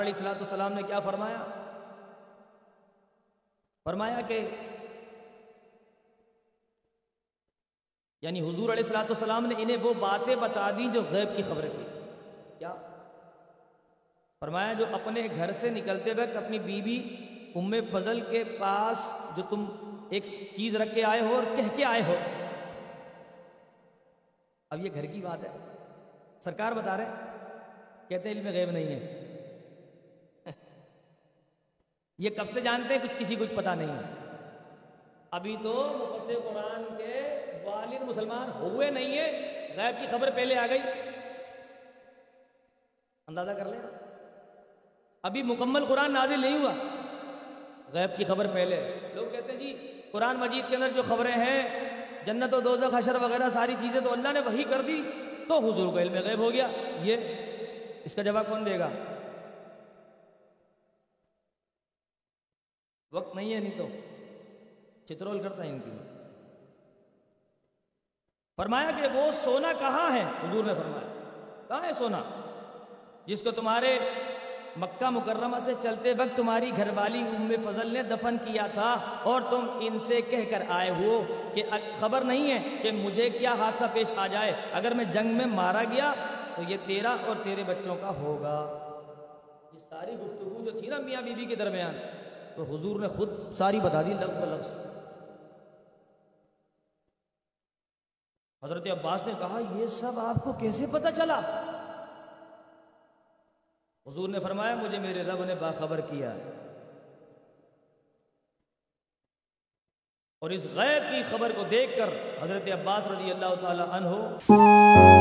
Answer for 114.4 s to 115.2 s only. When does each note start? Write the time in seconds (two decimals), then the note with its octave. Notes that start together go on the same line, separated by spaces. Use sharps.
114.49 G#3 G#5
114.58 A5
114.66 G#5
114.95 F#2